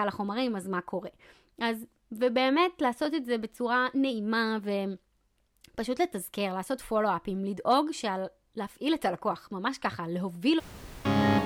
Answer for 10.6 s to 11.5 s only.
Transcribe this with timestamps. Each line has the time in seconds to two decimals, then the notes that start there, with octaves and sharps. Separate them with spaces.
11.05 G#2 C#3 G3 C#4
11.19 G2 A#6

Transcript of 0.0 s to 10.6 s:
לחומרים, אז מה קורה? אז, ובאמת לעשות את זה בצורה נעימה ו... פשוט לתזכר, לעשות פולו-אפים, לדאוג שעל... להפעיל את הלקוח, ממש ככה, להוביל